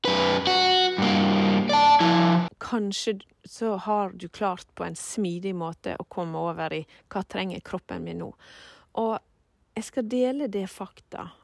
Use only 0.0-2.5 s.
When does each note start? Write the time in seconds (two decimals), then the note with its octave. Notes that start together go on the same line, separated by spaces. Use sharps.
0.05 F#2 B4
0.47 F#4
0.98 G2 A#3
1.69 D5 A5
2.00 F3 E4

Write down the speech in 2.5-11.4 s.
kanskje så har du klart på en smidig måte å komme over i hva trenger kroppen min nå. Og jeg skal dele det fakta